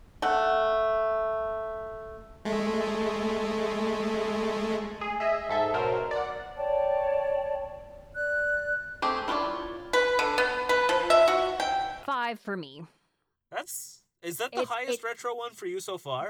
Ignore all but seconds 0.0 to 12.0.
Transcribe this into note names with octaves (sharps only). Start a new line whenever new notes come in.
A3 F#5
G#3 A3
G#4
G#4 D#5 E5
G#2 A4 E5
B2 F#3 A#4 C5
D5 F#5
C#5 D5 G5 A5
D5 F#6
A3 C4 G4 G#4
E4 F4 B4 C#5 D5
B4
D3
B3
B4
F3
E5
F#4
G5